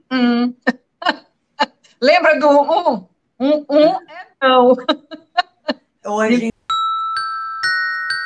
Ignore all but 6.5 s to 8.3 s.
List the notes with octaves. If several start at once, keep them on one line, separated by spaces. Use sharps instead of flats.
E6
G6
F#6 A#6
G6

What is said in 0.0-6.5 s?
-uh. Lembra do um? Um, um é não. O anjinho